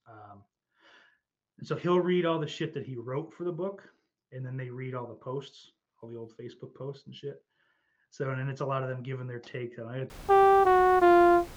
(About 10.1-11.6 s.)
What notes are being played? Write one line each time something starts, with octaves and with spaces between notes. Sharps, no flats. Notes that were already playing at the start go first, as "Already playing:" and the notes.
G4
F#4
F4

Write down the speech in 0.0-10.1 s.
Um, and so he'll read all the shit that he wrote for the book, and then they read all the posts, all the old Facebook posts and shit. So and it's a lot of them giving their take on it.